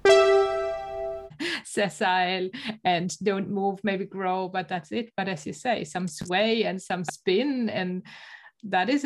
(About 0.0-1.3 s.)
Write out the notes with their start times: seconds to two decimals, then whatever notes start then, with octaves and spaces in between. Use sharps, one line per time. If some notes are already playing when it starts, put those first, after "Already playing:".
0.05 G4 E5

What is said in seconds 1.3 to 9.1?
sessile and don't move maybe grow but that's it. But as you say some sway and some spin and that is